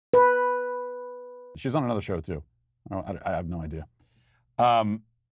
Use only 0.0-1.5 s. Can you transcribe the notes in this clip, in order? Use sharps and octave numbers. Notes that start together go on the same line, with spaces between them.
B4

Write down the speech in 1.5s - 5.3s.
She's on another show too. I, I have no idea. Um,